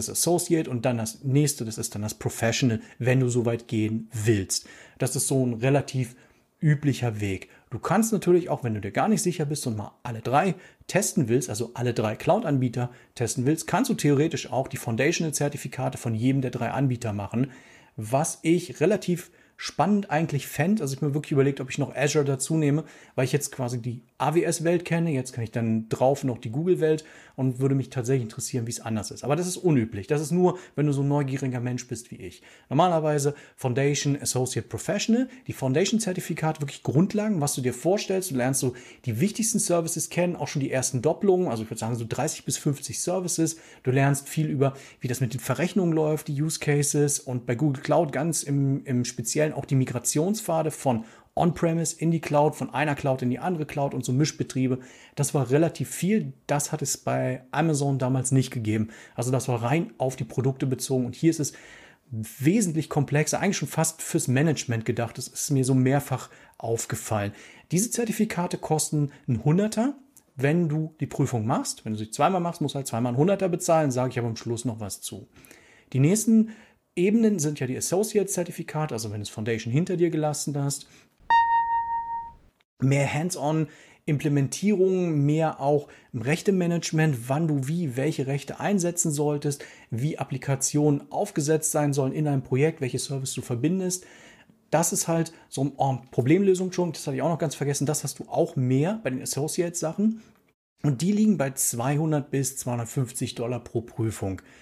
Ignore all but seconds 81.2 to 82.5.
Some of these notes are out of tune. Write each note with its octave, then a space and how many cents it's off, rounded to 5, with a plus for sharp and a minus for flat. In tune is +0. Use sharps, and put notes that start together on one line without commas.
A#5 -10